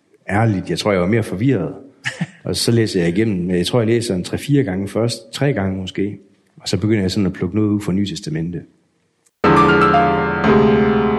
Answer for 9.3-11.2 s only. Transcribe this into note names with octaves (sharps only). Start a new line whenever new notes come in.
E2 D3 F3 G#3 E6
D6
F6
E6
F5
D2 C3 G#3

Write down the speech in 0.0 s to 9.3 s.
ærligt, jeg tror, jeg var mere forvirret, Og så læser jeg igennem, jeg tror jeg læser en 3-4 gange først, 3 gange måske, og så begynder jeg sådan at plukke noget ud fra Nye Testamente.